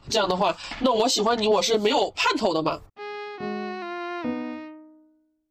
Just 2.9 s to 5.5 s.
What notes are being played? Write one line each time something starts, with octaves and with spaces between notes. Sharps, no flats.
G#4
G#3 F#4
F4
B3 D#4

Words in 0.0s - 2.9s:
这样的话，那我喜欢你，我是没有盼头的嘛。